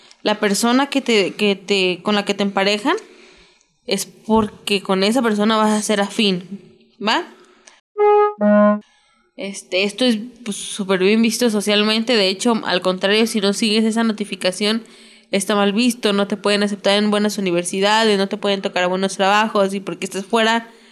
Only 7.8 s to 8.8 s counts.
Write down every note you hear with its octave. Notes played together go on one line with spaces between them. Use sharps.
G#4
G#3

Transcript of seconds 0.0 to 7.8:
la persona que te, que te, con la que te emparejan es porque con esa persona vas a ser afín, ¿va?